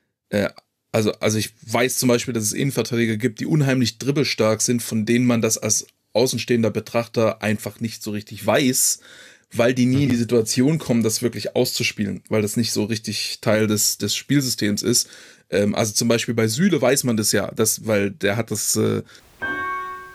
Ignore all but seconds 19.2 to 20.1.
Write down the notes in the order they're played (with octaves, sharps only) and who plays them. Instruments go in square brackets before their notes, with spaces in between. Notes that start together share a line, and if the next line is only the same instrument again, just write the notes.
[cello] F#4 [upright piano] G6